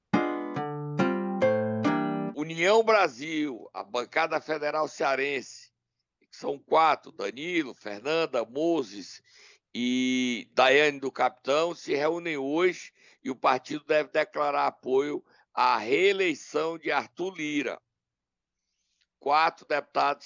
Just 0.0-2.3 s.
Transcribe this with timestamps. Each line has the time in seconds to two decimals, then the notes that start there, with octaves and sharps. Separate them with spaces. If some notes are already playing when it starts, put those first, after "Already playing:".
0.14 G#3 B3 D4 F4
0.56 D3
0.99 G3 C4 F4
1.42 A2 C5
1.85 E3 G3 A#3 D4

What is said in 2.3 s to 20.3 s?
União Brasil, a bancada federal cearense, que são quatro, Danilo, Fernanda, Moses e Daiane do Capitão, se reúnem hoje e o partido deve declarar apoio à reeleição de Arthur Lira. Quatro deputados